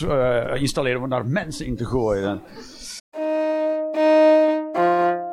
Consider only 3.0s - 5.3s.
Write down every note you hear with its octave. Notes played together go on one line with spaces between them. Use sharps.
D#4
D#4
F3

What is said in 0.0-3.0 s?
eh, installeren om daar mensen in te gooien.